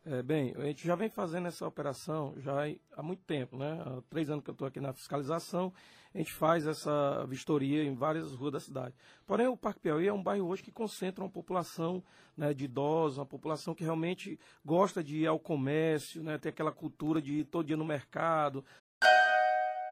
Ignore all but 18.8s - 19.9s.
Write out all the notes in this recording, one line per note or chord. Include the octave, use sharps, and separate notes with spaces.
D#5 F#5 F#6 G6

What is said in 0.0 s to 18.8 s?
É, bem, a gente já vem fazendo essa operação já há muito tempo, né? Há três anos que eu estou aqui na fiscalização, a gente faz essa vistoria em várias ruas da cidade. Porém, o Parque Piauí é um bairro hoje que concentra uma população né, de idosos, uma população que realmente gosta de ir ao comércio, né? Tem aquela cultura de ir todo dia no mercado,